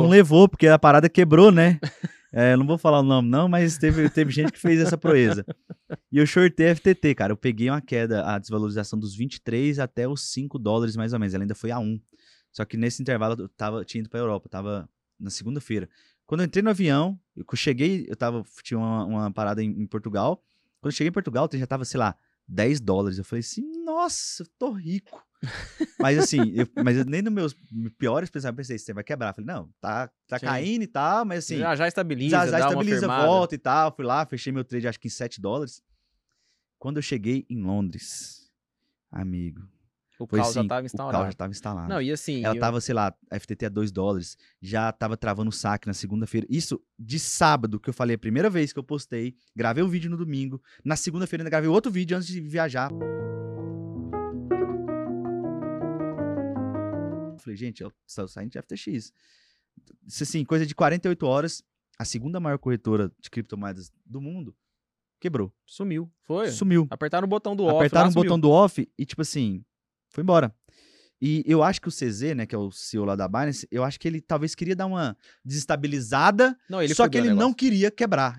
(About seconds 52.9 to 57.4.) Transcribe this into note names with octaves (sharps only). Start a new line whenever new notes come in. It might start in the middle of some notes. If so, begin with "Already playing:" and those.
Already playing: A2 E3
A#4
A2
E3
E2
G#4
B2
F#4
F#4
B2 F4
D#4
B2 F4
F4
D#3 E4
D#4
D#3 E4
D#4
D#4
G#2 D4
C#4
G#2 C4
D#4
E3 D4
D#4